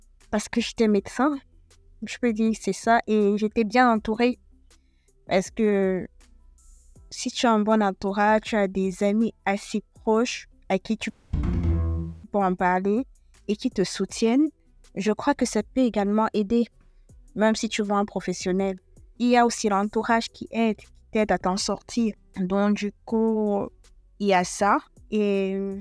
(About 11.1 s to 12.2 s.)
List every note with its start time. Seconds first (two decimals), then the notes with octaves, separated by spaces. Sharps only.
11.33 D3
11.43 F2
11.53 F2
11.63 E2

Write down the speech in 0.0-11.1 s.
parce que j'étais médecin, je peux dire c'est ça, et j'étais bien entourée est-ce que si tu as un bon entourage, tu as des amis assez proches à qui tu